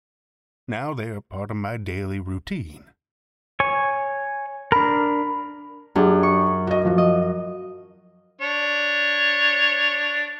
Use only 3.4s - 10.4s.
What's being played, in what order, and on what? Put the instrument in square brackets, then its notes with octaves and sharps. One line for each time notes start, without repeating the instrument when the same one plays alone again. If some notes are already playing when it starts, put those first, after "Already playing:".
[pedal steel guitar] C#5 G#5 C#6
[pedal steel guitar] D4 A#4 [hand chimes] B5
[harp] F#2 [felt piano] D4 G4 G#4
[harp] C#6
[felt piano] F#4 D#5
F3 F#4
[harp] D#5
[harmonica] D4 C#5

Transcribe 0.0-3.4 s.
Now they are part of my daily routine.